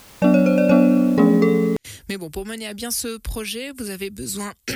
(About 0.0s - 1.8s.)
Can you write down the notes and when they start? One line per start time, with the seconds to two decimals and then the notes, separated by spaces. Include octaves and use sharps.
0.22 F#3 B3 D4 D5
0.34 C#5
0.46 C5
0.58 D5
0.69 F#3 B3 D4 C#5
1.18 F3 A3 C#4 G#4
1.42 A4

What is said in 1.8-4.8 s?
Mais bon, pour mener à bien ce projet, vous avez besoin,